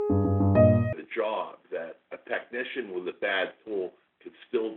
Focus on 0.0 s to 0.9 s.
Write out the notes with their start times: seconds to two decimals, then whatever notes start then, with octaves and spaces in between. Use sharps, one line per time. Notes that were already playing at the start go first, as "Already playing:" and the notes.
Already playing: G#4
0.10 G2
0.25 G2
0.40 G2
0.55 A#2 D#5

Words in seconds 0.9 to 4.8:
the job. That a technician with a bad tool could still